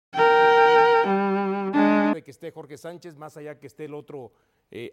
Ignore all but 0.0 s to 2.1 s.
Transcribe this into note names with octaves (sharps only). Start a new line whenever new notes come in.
A#4 G5
G3
G#3 D4